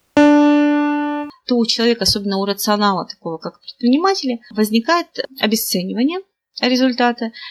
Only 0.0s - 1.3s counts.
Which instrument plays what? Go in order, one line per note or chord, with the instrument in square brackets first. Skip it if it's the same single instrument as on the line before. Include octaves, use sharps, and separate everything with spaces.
[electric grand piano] D4